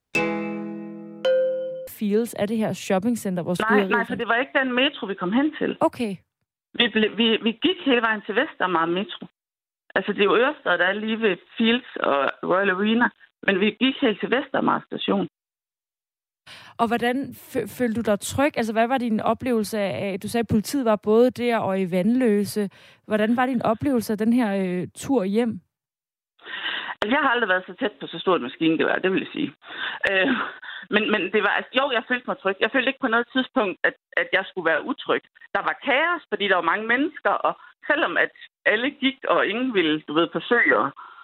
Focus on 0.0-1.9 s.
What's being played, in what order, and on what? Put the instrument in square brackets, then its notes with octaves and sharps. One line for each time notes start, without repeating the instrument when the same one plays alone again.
[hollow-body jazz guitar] E3 G#3 [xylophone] E7
[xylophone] C5